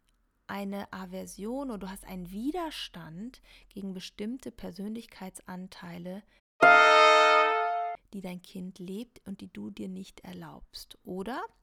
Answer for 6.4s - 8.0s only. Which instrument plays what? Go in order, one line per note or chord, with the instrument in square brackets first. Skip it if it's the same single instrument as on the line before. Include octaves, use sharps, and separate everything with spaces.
[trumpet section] D#4 D#5 [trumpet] A4 [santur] F5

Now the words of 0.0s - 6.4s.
eine Aversion oder du hast einen Widerstand gegen bestimmte Persönlichkeitsanteile,